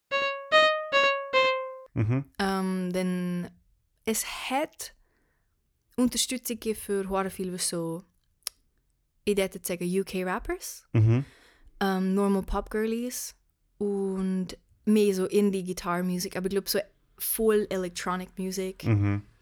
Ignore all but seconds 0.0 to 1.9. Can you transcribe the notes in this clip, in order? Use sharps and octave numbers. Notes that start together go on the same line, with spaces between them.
C#5
D#5
C#5
C5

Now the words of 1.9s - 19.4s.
Mhm. Ähm, denn es hat Unterstützung für hure viel was so, ich würde sagen UK-Rappers, Mhm. ähm, Normal Pop Girlies und mehr so Indie-Gitarre-Musik, aber ich glaube so voll Electronic Music Mhm.